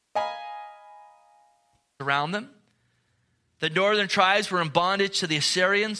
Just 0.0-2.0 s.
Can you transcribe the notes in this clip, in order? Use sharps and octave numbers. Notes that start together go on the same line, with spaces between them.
D#5 F5 G#5 A#5 B5